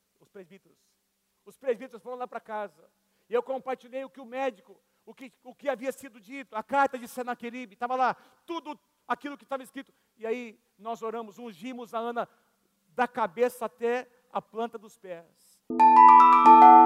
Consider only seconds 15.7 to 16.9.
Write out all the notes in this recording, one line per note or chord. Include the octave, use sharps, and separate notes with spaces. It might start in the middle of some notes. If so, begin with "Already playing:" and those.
Already playing: B3 E4 A4
A5
B5
D6
E6
D6
B3 E4 A4 A5
F#5